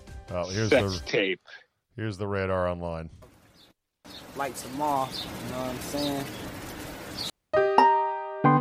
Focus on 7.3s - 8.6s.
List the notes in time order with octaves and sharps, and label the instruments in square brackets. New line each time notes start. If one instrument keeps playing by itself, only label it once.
[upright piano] G4 D#5
[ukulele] A#5
[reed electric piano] D3 G5 C6 [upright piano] B3